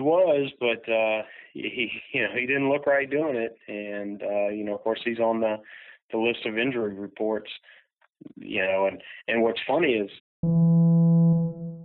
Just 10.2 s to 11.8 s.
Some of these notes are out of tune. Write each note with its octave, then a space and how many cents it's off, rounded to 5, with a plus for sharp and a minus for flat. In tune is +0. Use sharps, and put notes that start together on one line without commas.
E3 +20